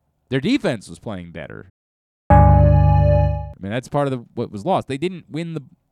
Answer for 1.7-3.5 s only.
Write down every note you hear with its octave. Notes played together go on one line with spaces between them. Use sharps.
C#2 G2 D3 D5 G#5